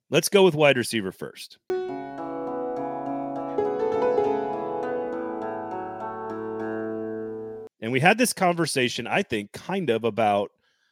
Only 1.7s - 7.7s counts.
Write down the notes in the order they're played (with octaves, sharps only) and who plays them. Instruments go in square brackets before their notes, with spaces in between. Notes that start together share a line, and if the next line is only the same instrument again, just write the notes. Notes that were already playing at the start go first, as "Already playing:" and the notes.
Already playing: [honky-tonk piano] F#4
[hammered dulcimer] C#3
E3
B3
C#3
C#3
E3
[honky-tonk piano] G#4
[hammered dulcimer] B3
[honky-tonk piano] A4
[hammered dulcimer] C#3 [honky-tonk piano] A4
[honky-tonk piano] B4
G#4
[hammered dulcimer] C#3 [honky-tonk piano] A4
[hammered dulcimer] E3
B3
A2
A2
F#3
A3
A2
A2